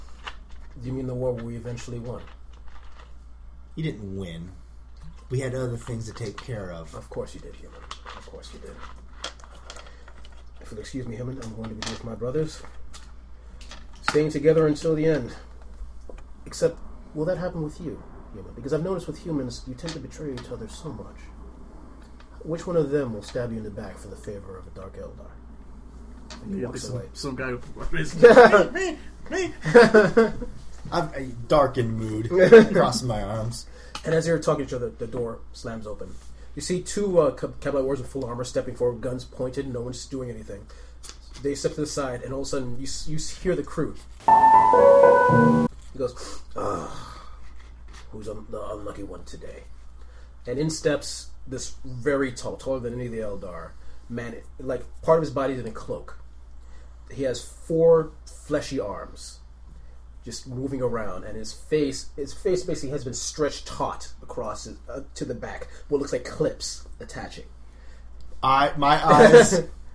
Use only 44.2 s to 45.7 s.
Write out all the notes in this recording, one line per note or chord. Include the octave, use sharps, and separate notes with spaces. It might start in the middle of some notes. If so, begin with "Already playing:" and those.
A5
B5
B4
C#5
B4
D#2 D#3